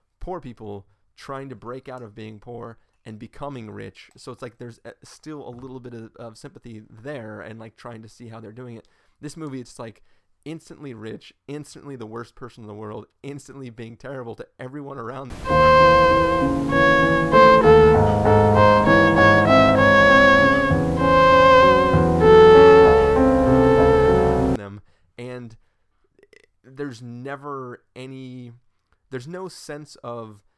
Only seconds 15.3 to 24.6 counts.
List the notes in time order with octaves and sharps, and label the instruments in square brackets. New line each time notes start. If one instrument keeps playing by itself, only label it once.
[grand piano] D#2 [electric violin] C5
[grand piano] E3
E3
C#3
[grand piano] E3 [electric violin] C#5
[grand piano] E3
[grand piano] A3 [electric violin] C5
[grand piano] D#2 [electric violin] A4
[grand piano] G#2
[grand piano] G#2 [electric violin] A4
[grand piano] G#2 [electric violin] C5
[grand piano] E3 [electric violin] C#5
[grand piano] G#2 [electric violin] C#5
[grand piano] C4 [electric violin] E5
[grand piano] G#2 [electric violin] C#5
[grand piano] C4
C#3
E2
[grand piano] C#4 [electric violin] C5
[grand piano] C#4
F#3
E2
[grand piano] F#3 [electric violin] A4
[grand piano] C#4
C#2
C4
[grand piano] C3 [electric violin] A4
[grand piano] C#2
F#3
C3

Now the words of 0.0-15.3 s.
poor people trying to break out of being poor and becoming rich. So it's like there's uh, still a little bit of, of sympathy there and like trying to see how they're doing it. This movie it's like instantly rich instantly the worst person in the world instantly being terrible to everyone around